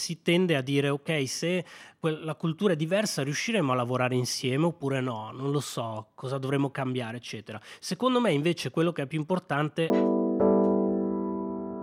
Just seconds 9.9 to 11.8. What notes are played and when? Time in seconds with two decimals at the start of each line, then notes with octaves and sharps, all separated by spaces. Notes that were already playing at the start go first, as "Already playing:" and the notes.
Already playing: G3 B3 E4 A4 D5
10.40 G3 B3 E4 A4 D5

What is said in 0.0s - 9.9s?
si tende a dire ok, se que- la cultura è diversa riusciremo a lavorare insieme oppure no, non lo so, cosa dovremmo cambiare, eccetera. Secondo me invece quello che è più importante